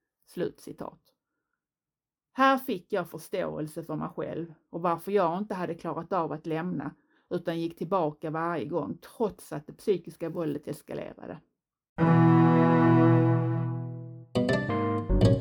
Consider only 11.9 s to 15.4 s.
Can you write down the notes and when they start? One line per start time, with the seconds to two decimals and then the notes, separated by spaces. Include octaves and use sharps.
12.01 B2 E3
14.36 B2
14.49 C3 D4 A6
14.68 G#2 A#3 C6
15.10 F#1 G2 F#3
15.21 B1 F#2 A2 C3 C#4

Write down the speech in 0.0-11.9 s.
Slutcitat. Här fick jag förståelse för mig själv och varför jag inte hade klarat av att lämna utan gick tillbaka varje gång trots att det psykiska våldet eskalerade.